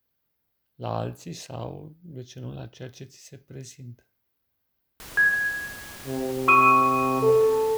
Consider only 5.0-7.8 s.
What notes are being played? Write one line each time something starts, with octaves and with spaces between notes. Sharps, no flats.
G#6
C3
C#6 E6 D#7
A4